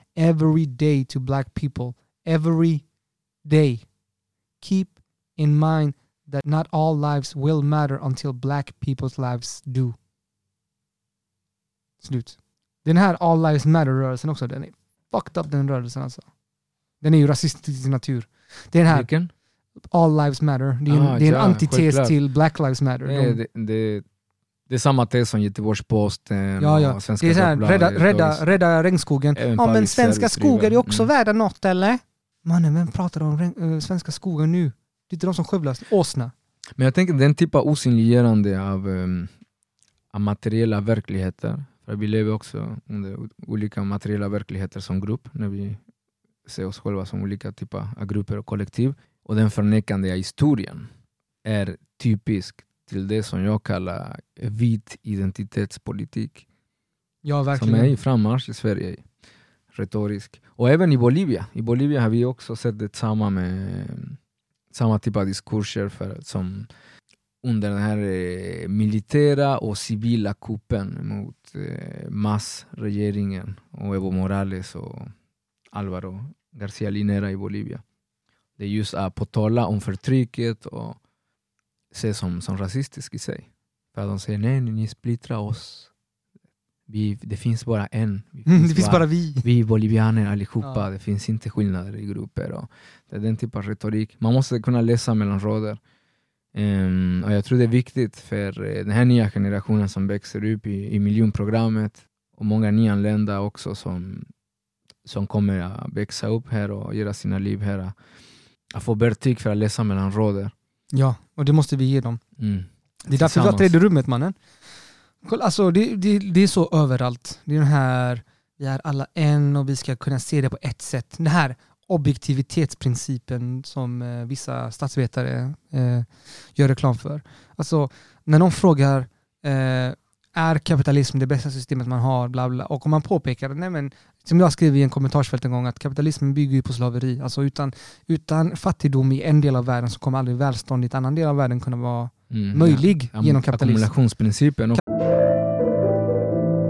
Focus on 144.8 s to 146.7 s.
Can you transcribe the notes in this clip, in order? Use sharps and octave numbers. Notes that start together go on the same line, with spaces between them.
A2 E3 E5
C5
D5
E5
A2 E3 B4
G4
B4
A2 E3